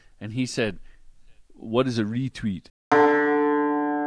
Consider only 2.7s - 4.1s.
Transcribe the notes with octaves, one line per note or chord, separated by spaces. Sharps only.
D3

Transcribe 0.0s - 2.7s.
And he said, what is a retweet?